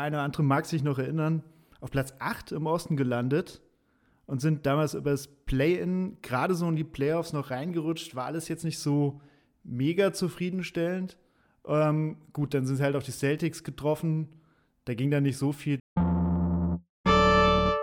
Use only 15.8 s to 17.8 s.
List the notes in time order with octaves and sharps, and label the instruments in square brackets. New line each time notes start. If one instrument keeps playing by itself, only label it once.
[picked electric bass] E2 F3
[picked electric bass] D#1 F#3 [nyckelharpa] A4 D5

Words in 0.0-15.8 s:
eine oder andere mag sich noch erinnern, auf Platz 8 im Osten gelandet und sind damals über das Play-In gerade so in die Playoffs noch reingerutscht. War alles jetzt nicht so mega zufriedenstellend. Ähm, gut, dann sind halt auch die Celtics getroffen. Da ging dann nicht so viel,